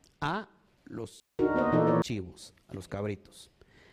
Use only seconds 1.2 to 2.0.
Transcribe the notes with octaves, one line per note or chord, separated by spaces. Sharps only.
D4 D#4 F#4 A#4
A#3 B3 C5 D#5
A#2 E3 D#4 F4 A4 D5
B4 C#5 D5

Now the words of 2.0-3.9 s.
chivos, a los cabritos.